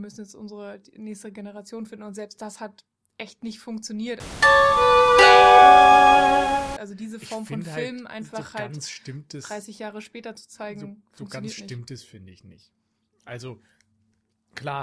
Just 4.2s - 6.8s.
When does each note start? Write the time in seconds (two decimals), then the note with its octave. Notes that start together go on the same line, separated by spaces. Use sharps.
4.42 C#5 A5 D6
4.78 B4
5.19 G4 D5 F#5 G#5
5.61 C#4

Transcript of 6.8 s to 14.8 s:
Also diese Form von halt, Film einfach so halt stimmtes, 30 Jahre später zu zeigen. So, so ganz stimmt es, finde ich nicht. Also klar,